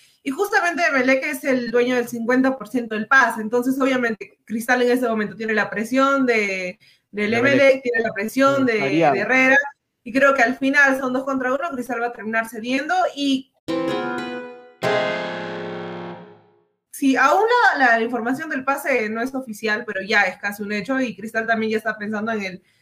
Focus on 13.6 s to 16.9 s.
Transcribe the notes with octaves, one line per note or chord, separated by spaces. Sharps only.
E3 C4
B3 F4 G#4
B4
F3 G#3 A3 C4 G#4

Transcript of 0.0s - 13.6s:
y justamente Melec es el dueño del 50% del pase, entonces obviamente Cristal en ese momento tiene la presión de, del Emelec, tiene la presión de, de, Herrera, y creo que al final son dos contra uno, Cristal va a terminar cediendo, y